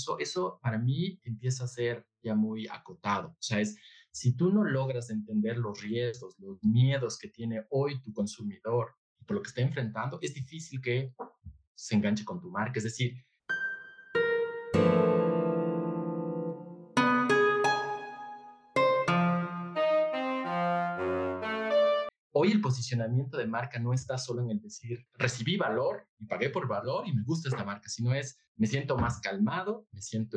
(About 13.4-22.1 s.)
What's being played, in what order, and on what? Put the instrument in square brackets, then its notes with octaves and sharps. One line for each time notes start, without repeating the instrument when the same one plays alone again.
[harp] G6
A#4
[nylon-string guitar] D3 E3 F3 A3 A#3 E4
[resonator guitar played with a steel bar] B3
G#4
G#5
C5
F3
[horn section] D#4
C4
F3
F#2
A3
D5